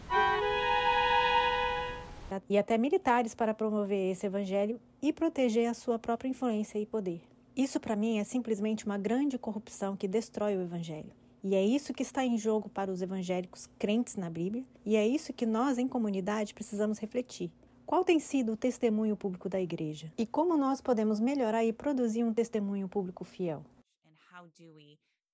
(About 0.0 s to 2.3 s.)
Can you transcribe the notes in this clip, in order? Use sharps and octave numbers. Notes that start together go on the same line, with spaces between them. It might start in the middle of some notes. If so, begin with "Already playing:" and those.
F#4 G#4 G5 B5
B4 G#5 A#5